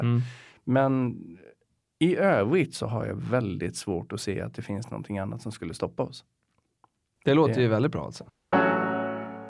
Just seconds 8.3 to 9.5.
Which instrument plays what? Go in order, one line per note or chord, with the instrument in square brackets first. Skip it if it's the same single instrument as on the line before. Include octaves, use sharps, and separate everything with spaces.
[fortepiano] A1 F#3 C#4 F#4